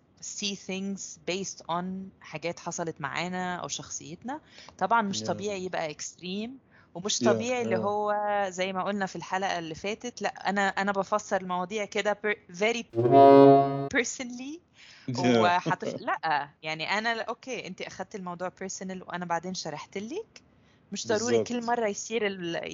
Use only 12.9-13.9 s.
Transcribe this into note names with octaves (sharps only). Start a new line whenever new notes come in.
A#2
B2
C#3